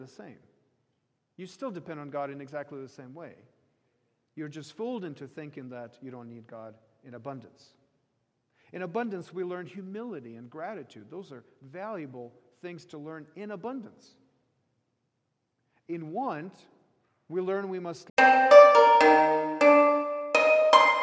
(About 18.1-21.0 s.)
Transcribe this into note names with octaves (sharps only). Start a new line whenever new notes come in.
C4
D5
A#4
D#3
D4
D#5
C6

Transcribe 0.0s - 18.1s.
the same. You still depend on God in exactly the same way. You're just fooled into thinking that you don't need God in abundance. In abundance, we learn humility and gratitude. Those are valuable things to learn in abundance. In want, we learn we must